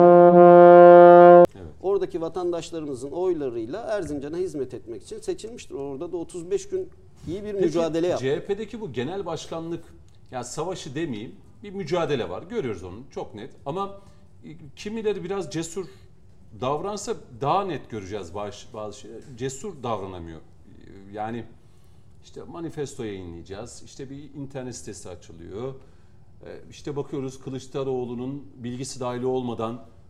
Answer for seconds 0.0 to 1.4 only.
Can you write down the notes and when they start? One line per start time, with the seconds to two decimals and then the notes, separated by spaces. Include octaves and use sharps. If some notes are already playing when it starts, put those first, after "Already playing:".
Already playing: F3
0.32 F3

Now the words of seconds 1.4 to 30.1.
Evet. Oradaki vatandaşlarımızın oylarıyla Erzincan'a hizmet etmek için seçilmiştir. Orada da 35 gün iyi bir Peki, mücadele yaptı. CHP'deki bu genel başkanlık ya savaşı demeyeyim bir mücadele var. Görüyoruz onu çok net. Ama e, kimileri biraz cesur davransa daha net göreceğiz bazı, bazı şeyler. Cesur davranamıyor. Yani işte manifesto yayınlayacağız. İşte bir internet sitesi açılıyor. E, İşte bakıyoruz Kılıçdaroğlu'nun bilgisi dahili olmadan